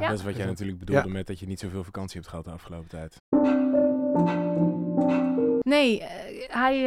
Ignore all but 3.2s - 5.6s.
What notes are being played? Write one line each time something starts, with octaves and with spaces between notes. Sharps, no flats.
C4 D4
D5
F3 D4
F3
C4 D4
A#4